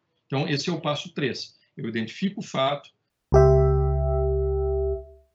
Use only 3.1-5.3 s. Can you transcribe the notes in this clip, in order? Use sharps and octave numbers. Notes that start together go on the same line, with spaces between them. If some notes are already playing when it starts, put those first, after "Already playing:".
C#2 G4 E5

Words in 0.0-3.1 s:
Então, esse é o passo 3. Eu identifico o fato,